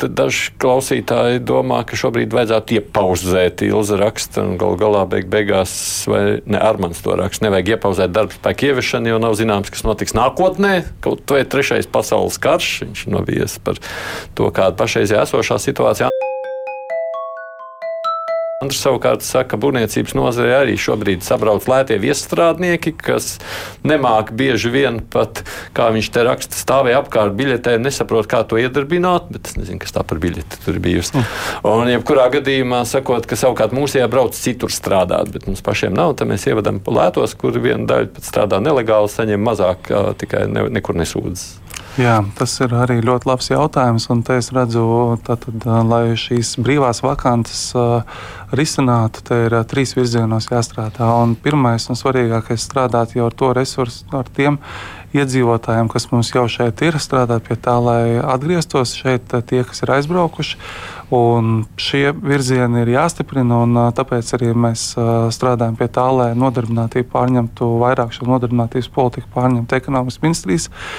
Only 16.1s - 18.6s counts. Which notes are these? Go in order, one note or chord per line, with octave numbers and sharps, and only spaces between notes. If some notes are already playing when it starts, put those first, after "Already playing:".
Already playing: C5
G#5
C5
G#5
E5
C#6
F#6
C6
E5
E6
E5